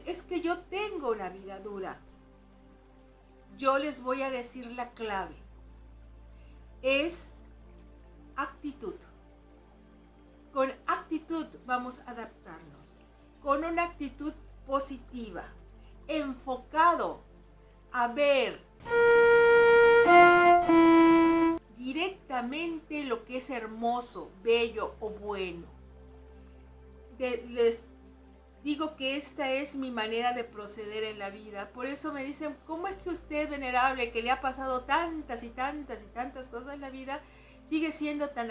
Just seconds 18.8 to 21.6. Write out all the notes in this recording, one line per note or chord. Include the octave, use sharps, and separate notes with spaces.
A#4
F4 F5
E4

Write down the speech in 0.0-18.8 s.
es que yo tengo una vida dura. Yo les voy a decir la clave. Es actitud. Vamos a adaptarnos. Con una actitud positiva. Enfocado a ver